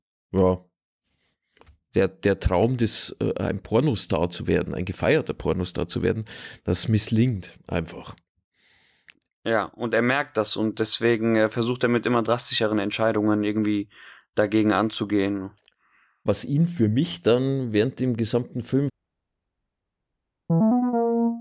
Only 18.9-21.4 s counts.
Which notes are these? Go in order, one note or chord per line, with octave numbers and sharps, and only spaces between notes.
E3
A3
B3
B3
A#3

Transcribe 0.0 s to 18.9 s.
ja, der, der Traum des, äh, ein Pornostar zu werden, ein gefeierter Pornostar zu werden, das misslingt einfach. Ja, und er merkt das und deswegen äh, versucht er mit immer drastischeren Entscheidungen irgendwie dagegen anzugehen. was ihn für mich dann während dem gesamten Film